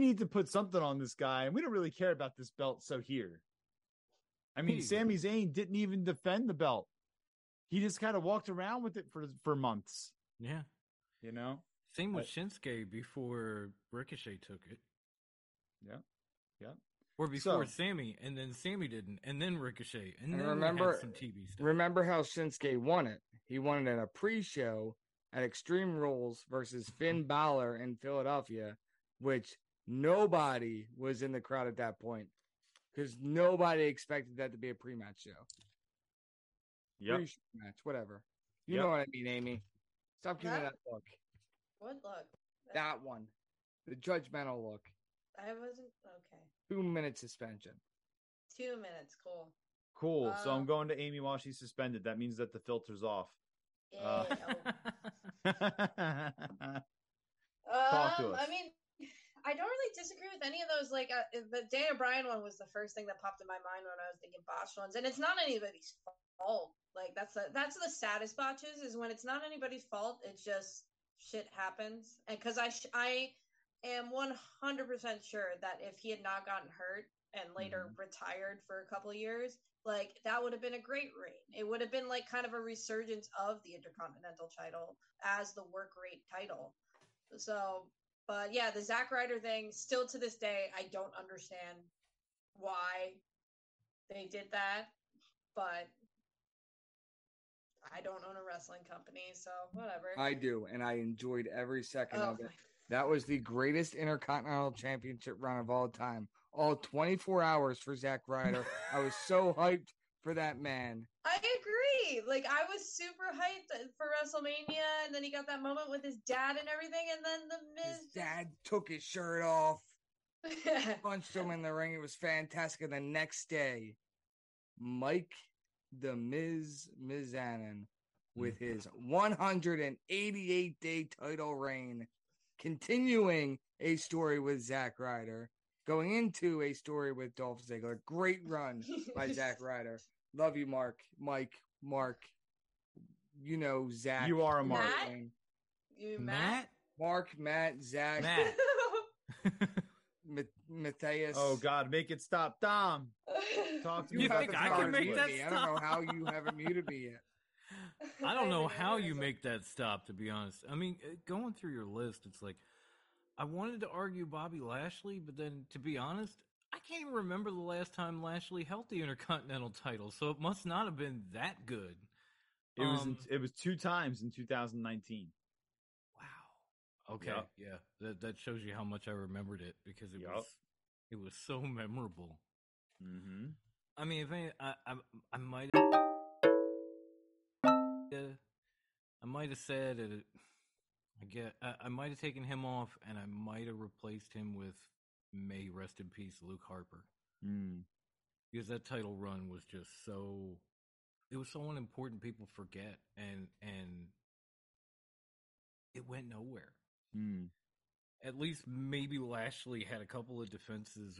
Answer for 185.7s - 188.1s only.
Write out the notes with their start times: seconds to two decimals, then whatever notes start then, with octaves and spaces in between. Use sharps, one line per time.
185.74 D#4 E4 G4 C#5 A5 A#5
185.92 D#5 G5 D#6
186.43 E4 A4 B4 C#5
187.64 C4 D#5 A5 E6